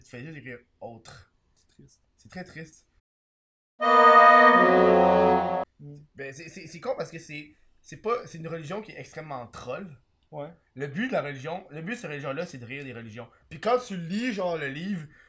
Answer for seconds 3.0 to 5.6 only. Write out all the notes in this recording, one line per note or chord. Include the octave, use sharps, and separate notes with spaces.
A#3 B3 D#5
F2 F#3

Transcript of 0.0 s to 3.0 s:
tu fais juste écrire autre. C'est triste. C'est très triste.